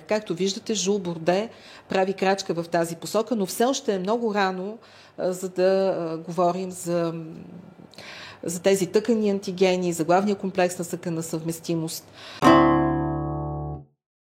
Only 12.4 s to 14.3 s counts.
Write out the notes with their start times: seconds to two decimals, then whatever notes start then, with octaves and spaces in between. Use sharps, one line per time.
12.42 D2 C4 E4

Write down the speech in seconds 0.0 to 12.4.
Както виждате, Жул Борде прави крачка в тази посока, но все още е много рано, за да говорим за за тези тъкани антигени, за главния комплекс на съкъна съвместимост.